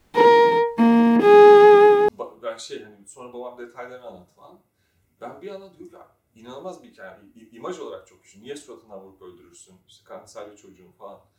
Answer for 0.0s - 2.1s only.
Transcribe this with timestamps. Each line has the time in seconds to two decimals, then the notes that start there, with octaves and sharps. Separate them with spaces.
0.15 A#4
0.78 A#3
1.22 G#4